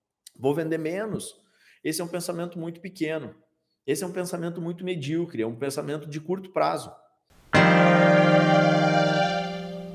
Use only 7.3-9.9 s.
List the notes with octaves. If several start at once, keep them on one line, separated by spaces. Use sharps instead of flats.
D#3 F3 G3 C4 D5 F5 G5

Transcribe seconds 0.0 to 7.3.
Vou vender menos? Esse é um pensamento muito pequeno. Esse é um pensamento muito medíocre, é um pensamento de curto prazo.